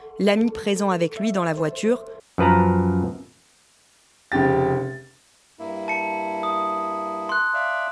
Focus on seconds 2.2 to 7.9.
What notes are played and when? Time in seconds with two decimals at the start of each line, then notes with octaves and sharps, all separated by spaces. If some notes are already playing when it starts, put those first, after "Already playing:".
2.38 F#2 F3 B4 A5 A#5
4.32 F1 C#3 G4 A6
5.59 G2 A#3 E4
5.88 A5 C#7
6.43 D#6
7.29 C6 F#6
7.54 D5 E5 F5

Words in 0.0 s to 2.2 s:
l'ami présent avec lui dans la voiture